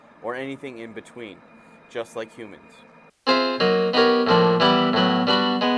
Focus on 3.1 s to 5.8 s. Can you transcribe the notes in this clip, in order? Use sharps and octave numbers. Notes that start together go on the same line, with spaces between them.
C4 F4 G#4 C5 E5
F#3 A#3 D#4
B3 D#4 G4 A#4 C#5
A2 F3 A#3 D4
E3 G3 B3 E4 G4
A2 F#3 B3
G3 B3 D4 F#4
G#3 B3